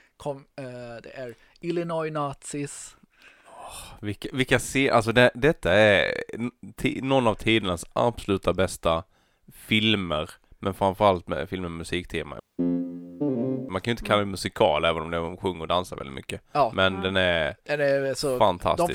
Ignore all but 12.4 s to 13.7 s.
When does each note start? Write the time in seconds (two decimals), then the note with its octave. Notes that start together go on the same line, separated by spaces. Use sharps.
12.58 F2
13.20 D3
13.29 C3
13.36 A#2
13.43 C3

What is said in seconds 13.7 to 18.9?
Man kan ju inte kalla det musikal även om de sjunger och dansar väldigt mycket. Ja, Men Ja. den är är det, så, de fantastisk.